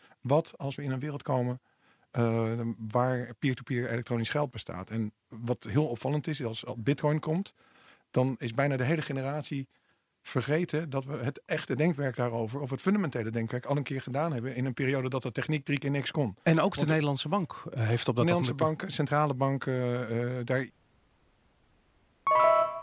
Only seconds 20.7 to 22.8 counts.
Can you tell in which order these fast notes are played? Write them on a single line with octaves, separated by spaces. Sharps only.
C#6 D#5 B5 E6 E5